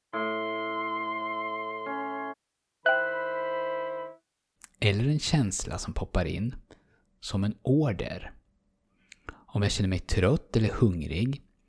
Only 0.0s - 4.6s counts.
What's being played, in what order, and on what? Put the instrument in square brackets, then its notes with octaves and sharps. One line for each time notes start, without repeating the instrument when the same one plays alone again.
[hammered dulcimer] A2 [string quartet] C6
[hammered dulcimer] C#4
[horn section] D#3 E4 B5 [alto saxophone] C5 [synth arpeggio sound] E5 G5 [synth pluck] F#6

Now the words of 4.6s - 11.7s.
eller en känsla som poppar in som en order. Om jag känner mig trött eller hungrig